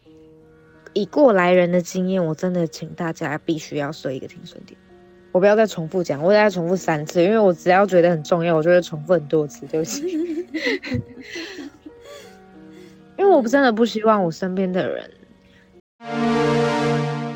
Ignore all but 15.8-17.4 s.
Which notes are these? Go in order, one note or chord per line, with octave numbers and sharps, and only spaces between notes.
D3 A#3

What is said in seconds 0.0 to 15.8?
以过来人的经验，我真的请大家必须要设一个停损点。我不要再重复讲，我再重复三次，因为我只要觉得很重要，我就会重复很多次。对不起，因为我真的不希望我身边的人，